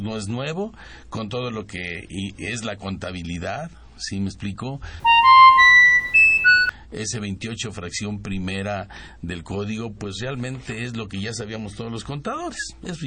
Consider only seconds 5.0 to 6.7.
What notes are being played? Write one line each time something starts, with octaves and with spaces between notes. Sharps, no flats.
A#5
C6
B6
E7
F#6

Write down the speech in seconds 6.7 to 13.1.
Ese 28 fracción primera del código, pues realmente es lo que ya sabíamos todos los contadores. Eso